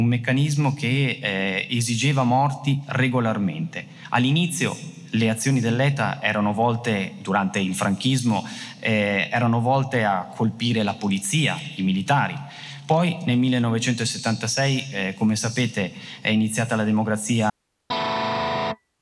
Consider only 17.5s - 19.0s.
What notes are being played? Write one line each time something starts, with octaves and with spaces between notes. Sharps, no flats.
A3 B3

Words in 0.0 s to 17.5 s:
meccanismo che eh, esigeva morti regolarmente. All'inizio le azioni dell'ETA erano volte, durante il franchismo, eh, erano volte a colpire la polizia, i militari. Poi nel 1976, eh, come sapete, è iniziata la democrazia